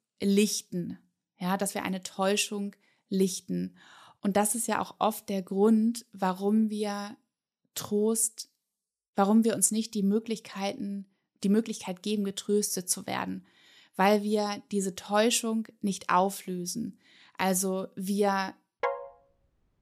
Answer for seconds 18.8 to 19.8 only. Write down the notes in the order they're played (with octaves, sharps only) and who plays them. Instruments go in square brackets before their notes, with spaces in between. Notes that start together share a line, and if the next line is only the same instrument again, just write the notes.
[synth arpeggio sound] B4 C#5 F5 G#5 A#5 C6